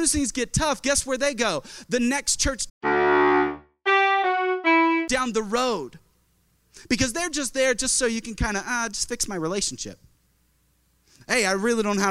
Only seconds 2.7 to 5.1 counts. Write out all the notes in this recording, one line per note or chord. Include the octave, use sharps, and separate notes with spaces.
D2
G4
F#4
E4